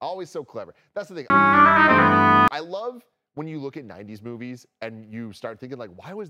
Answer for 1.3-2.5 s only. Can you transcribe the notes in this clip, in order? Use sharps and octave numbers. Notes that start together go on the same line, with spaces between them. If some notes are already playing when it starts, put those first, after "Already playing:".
Already playing: G2 E3 G3 C#4
D4
E4
D#4
G2 E3 A3 C4
B3
B3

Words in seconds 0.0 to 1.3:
Always so clever. That's the thing.